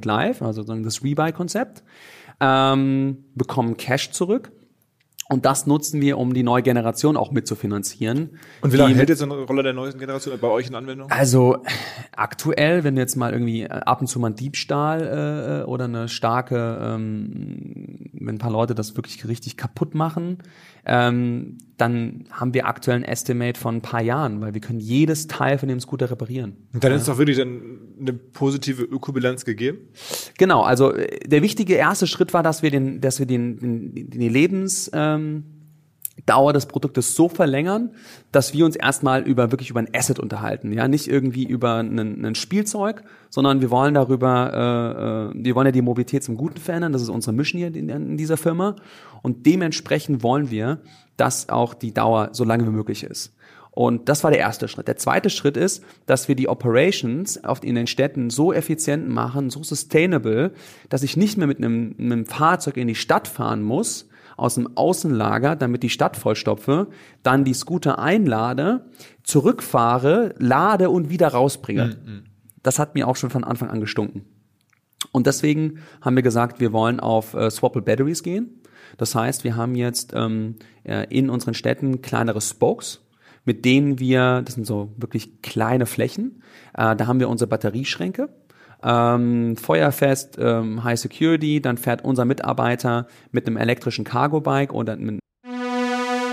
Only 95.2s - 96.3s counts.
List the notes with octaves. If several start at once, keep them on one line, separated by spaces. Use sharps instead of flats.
B3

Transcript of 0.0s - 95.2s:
Life, also das Rebuy-Konzept ähm, bekommen Cash zurück. Und das nutzen wir, um die neue Generation auch mitzufinanzieren. Und wie lange hält jetzt eine Rolle der neuen Generation bei euch in Anwendung? Also aktuell, wenn du jetzt mal irgendwie äh, ab und zu mal einen Diebstahl äh, oder eine starke, ähm, wenn ein paar Leute das wirklich richtig kaputt machen, ähm, dann haben wir aktuell ein Estimate von ein paar Jahren, weil wir können jedes Teil von dem Scooter reparieren. Und dann ist doch wirklich dann eine positive Ökobilanz gegeben? Genau, also äh, der wichtige erste Schritt war, dass wir den, dass wir den, den die Lebens ähm, Dauer des Produktes so verlängern, dass wir uns erstmal über wirklich über ein Asset unterhalten, ja, nicht irgendwie über ein Spielzeug, sondern wir wollen darüber, äh, äh, wir wollen ja die Mobilität zum Guten verändern, das ist unsere Mission hier in, in dieser Firma und dementsprechend wollen wir, dass auch die Dauer so lange wie möglich ist. Und das war der erste Schritt. Der zweite Schritt ist, dass wir die Operations oft in den Städten so effizient machen, so sustainable, dass ich nicht mehr mit einem, einem Fahrzeug in die Stadt fahren muss, aus dem Außenlager, damit die Stadt vollstopfe, dann die Scooter einlade, zurückfahre, lade und wieder rausbringe. Mhm. Das hat mir auch schon von Anfang an gestunken. Und deswegen haben wir gesagt, wir wollen auf äh, Swappable Batteries gehen. Das heißt, wir haben jetzt ähm, äh, in unseren Städten kleinere Spokes, mit denen wir, das sind so wirklich kleine Flächen, äh, da haben wir unsere Batterieschränke. Ähm, feuerfest, ähm, High Security, dann fährt unser Mitarbeiter mit einem elektrischen Cargo-Bike oder mit